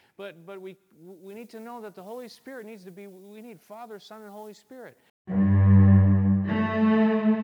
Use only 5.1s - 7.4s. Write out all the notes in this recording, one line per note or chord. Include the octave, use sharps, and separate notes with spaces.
G2
A3